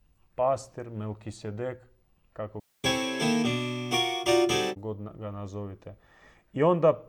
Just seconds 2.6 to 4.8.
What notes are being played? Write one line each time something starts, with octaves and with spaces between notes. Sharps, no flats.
C3 C4 E4 A4 C#5 G#5
D#3 A#3 E4 A4
B2 D4
F4 F#4 A#4 C#6 D6
D#4 F4 F#4 D5 A#5
F#3 G3 C4 D#4 A4 D5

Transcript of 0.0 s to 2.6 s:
pastir, Melkisedek, kako